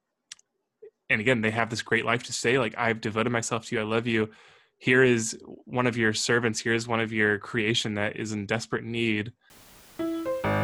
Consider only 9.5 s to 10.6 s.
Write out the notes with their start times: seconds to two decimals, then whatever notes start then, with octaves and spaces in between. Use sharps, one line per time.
9.99 E4
10.26 C5
10.44 G#1